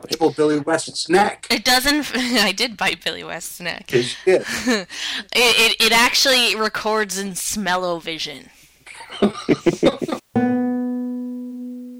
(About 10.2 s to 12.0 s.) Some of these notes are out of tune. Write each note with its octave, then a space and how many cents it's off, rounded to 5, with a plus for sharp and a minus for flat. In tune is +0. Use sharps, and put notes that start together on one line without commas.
B3 +5